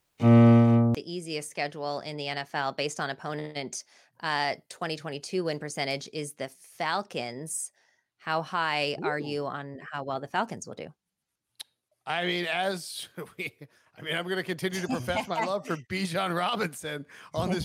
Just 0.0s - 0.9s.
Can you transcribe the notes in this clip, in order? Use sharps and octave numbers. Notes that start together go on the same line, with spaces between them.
A#2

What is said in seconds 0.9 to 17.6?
The easiest schedule in the NFL based on opponent uh 2022 win percentage is the Falcons. How high are you on how well the Falcons will do? I mean, as we, I mean, I'm going to continue to profess my love for Bijan Robinson on this